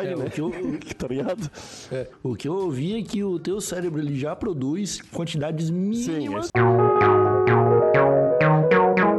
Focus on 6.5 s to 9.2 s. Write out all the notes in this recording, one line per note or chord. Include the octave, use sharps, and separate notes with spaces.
A#2 F#4
G#4
G#4
G#2 F#4
F#4
A#2 G#4
G#4
A#4
D#5
C#3 C#5
D#5
B4
D#3 C#5
B4
F#3 A#4
F#3
G#3 E4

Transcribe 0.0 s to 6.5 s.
É, o né? que eu- tá ligado? É, o que eu ouvi é que o teu cérebro ele já produz quantidades mínimas